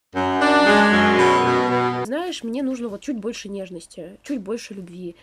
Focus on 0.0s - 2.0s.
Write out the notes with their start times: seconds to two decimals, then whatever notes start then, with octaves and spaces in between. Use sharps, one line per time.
0.16 F#2
0.41 D4
0.67 G#3
0.92 F#2
1.18 B2
1.44 B2
1.70 B2